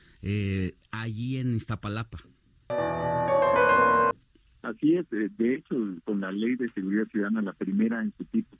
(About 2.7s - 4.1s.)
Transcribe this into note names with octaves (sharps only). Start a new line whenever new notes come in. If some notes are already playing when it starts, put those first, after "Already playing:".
Already playing: B2 D5
E2
B2
E2 C#5
C5
A#3 B4
C5
A#3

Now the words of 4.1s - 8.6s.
Así es, de hecho, con la ley de seguridad ciudadana, la primera en su tipo